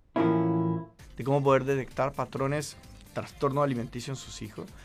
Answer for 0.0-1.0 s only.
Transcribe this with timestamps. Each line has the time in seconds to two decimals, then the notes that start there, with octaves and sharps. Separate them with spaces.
0.16 A2 E3 F3 A#3 C#4 E4